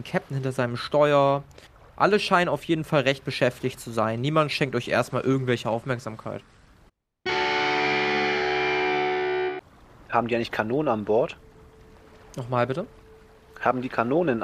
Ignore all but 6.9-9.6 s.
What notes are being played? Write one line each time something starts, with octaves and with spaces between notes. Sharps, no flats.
F#4 A4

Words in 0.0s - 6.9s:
Captain hinter seinem Steuer. Alle scheinen auf jeden Fall recht beschäftigt zu sein. Niemand schenkt euch erstmal irgendwelche Aufmerksamkeit.